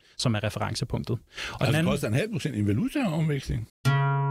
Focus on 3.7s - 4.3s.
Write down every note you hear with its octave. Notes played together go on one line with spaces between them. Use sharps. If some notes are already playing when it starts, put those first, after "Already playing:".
C#3